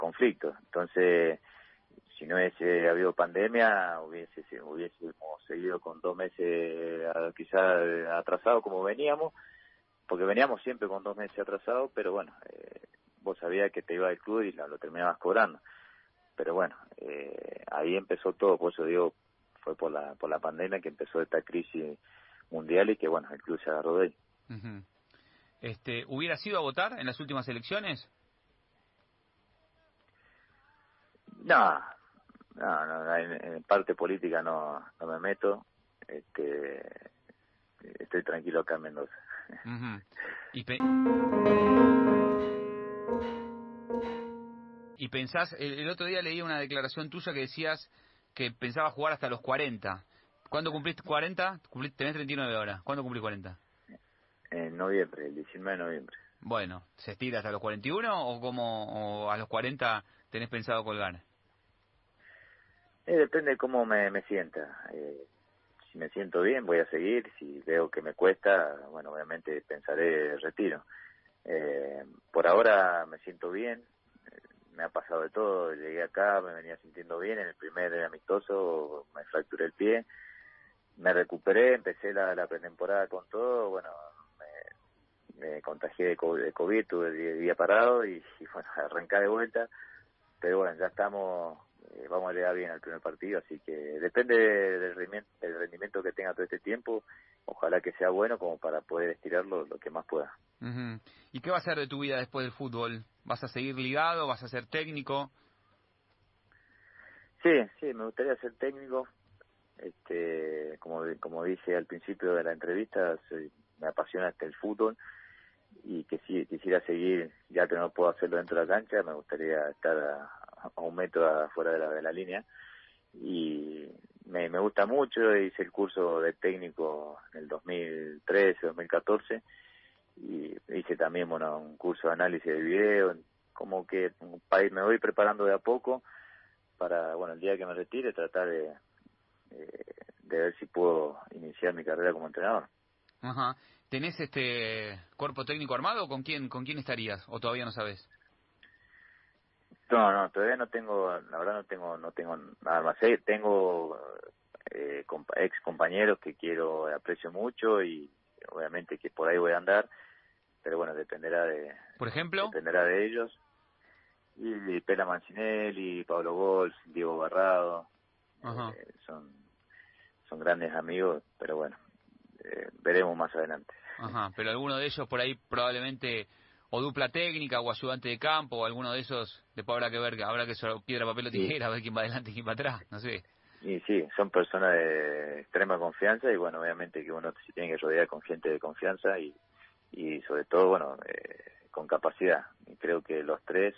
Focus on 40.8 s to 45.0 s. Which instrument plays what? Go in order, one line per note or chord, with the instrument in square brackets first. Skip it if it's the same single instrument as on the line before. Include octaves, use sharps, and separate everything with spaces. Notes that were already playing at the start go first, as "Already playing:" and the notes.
Already playing: [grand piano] C4
A#3
A#3
G#3
G#3
G#3
C4
A#3
G#3
A#3
A#3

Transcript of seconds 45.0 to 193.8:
y, pensás, el, el, otro día leí una declaración tuya que decías que pensabas jugar hasta los 40. ¿Cuándo cumpliste 40? Cumpliste, tenés 39 horas. ¿Cuándo cumplís 40? En noviembre, el 19 de noviembre. Bueno, ¿se estira hasta los 41 o como o a los 40 tenés pensado colgar? Eh, depende de cómo me, me sienta. Eh, si me siento bien, voy a seguir. Si veo que me cuesta, bueno, obviamente pensaré retiro. Eh, por ahora me siento bien, me ha pasado de todo, llegué acá, me venía sintiendo bien, en el primer amistoso me fracturé el pie, me recuperé, empecé la, pretemporada con todo, bueno, me, contagié de COVID, tuve el día parado y, bueno, arrancar de vuelta. Pero bueno, ya estamos, eh, vamos a llegar bien al primer partido, así que depende del rendimiento, que tenga todo este tiempo. Ojalá que sea bueno como para poder estirarlo lo que más pueda. ¿Y qué va a ser de tu vida después del fútbol? ¿Vas a seguir ligado? ¿Vas a ser técnico? Sí, sí, me gustaría ser técnico. Este, como como dije al principio de la entrevista, me apasiona este el fútbol y que si quisiera seguir, ya que no puedo hacerlo dentro de la cancha, me gustaría estar a, un metro afuera de la, de la línea. Y me, me gusta mucho, hice el curso de técnico en el 2013, 2014 y hice también bueno un curso de análisis de video, como que me voy preparando de a poco para bueno el día que me retire tratar de, de ver si puedo iniciar mi carrera como entrenador. Ajá. ¿Tenés este cuerpo técnico armado? ¿Con quién, con quién estarías? ¿O todavía no sabes? No, no, todavía no tengo, la verdad no tengo, no tengo nada más. Tengo eh, ex compañeros que quiero, aprecio mucho y obviamente que por ahí voy a andar, pero bueno, dependerá de. Por ejemplo. Dependerá de ellos. Y, Pela Mancinelli, Pablo Golf, Diego Barrado, eh, son son grandes amigos, pero bueno, eh, veremos más adelante. Ajá, pero alguno de ellos por ahí probablemente o dupla técnica o ayudante de campo o alguno de esos después habrá que ver habrá que piedra papel o tijera a ver quién va adelante y quién va atrás no sé. Y sí son personas de extrema confianza y bueno obviamente que uno se tiene que rodear con gente de confianza y y sobre todo bueno eh, con capacidad. Y creo que los tres